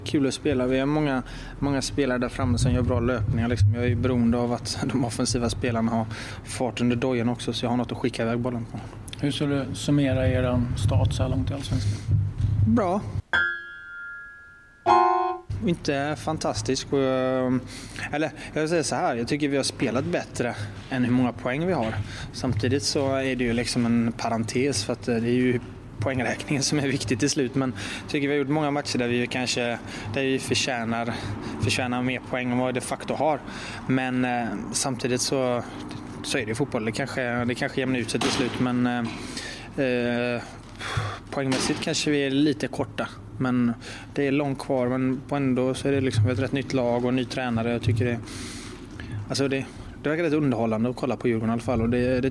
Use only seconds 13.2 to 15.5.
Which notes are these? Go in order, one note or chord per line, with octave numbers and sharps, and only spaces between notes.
F6 G6 G#6
F4 F#4 G#5 A#5 C6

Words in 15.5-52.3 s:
inte fantastisk. Eh, eller jag vill säga så här, jag tycker vi har spelat bättre än hur många poäng vi har. Samtidigt så är det ju liksom en parentes för att eh, det är ju poängräkningen som är viktig till slut. Men jag tycker vi har gjort många matcher där vi kanske där vi förtjänar, förtjänar mer poäng än vad vi de facto har. Men eh, samtidigt så, så är det fotboll. Det kanske, det kanske jämnar ut sig till slut men eh, eh poängmässigt kanske vi är lite korta. Men det är långt kvar men ändå så är det liksom ett rätt nytt lag och ny tränare. Jag tycker det, alltså det, det verkar rätt underhållande att kolla på Djurgården i alla fall och det, det